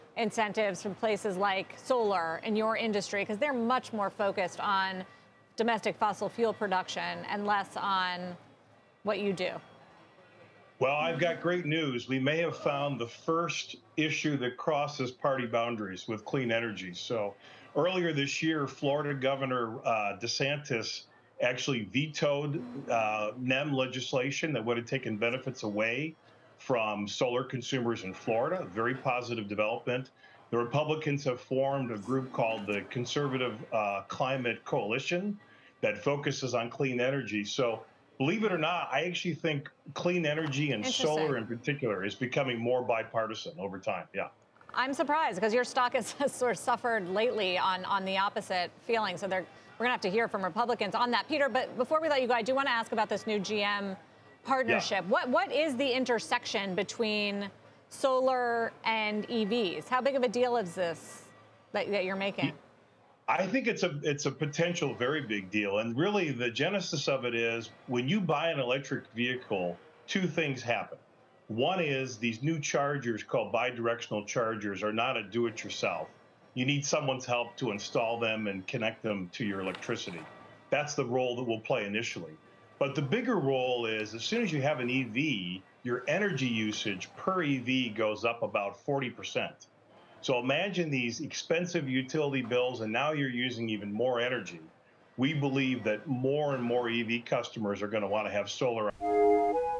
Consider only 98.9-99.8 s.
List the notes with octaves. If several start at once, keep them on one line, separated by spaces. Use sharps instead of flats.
D#4 G#4 F5
B4 G#5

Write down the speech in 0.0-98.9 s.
incentives from places like solar in your industry, because they're much more focused on domestic fossil fuel production and less on what you do. Well, I've got great news. We may have found the first issue that crosses party boundaries with clean energy. So earlier this year, Florida Governor uh, DeSantis actually vetoed uh, NEM legislation that would have taken benefits away from solar consumers in Florida. Very positive development. The Republicans have formed a group called the Conservative uh, Climate Coalition that focuses on clean energy. So, believe it or not, I actually think clean energy and solar in particular is becoming more bipartisan over time. Yeah. I'm surprised because your stock has sort of suffered lately on, on the opposite feeling. So we're going to have to hear from Republicans on that. Peter, but before we let you go, I do want to ask about this new GM partnership. Yeah. What What is the intersection between solar and EVs? How big of a deal is this that, that you're making? I think it's a it's a potential very big deal, and really the genesis of it is when you buy an electric vehicle, two things happen. One is these new chargers called bidirectional chargers are not a do it yourself. You need someone's help to install them and connect them to your electricity. That's the role that we'll play initially. But the bigger role is as soon as you have an EV, your energy usage per EV goes up about 40%. So imagine these expensive utility bills, and now you're using even more energy. We believe that more and more EV customers are going to want to have solar